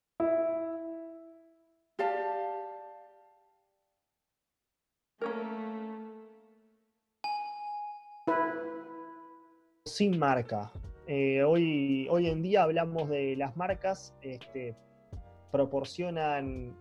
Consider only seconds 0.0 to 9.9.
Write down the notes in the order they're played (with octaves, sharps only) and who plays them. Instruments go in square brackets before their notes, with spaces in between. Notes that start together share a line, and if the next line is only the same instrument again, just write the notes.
[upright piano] E4
[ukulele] G4 D5 F5 A5
[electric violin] A3 [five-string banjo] A#3 C#4 A#4
[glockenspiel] G#5
[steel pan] E4 B4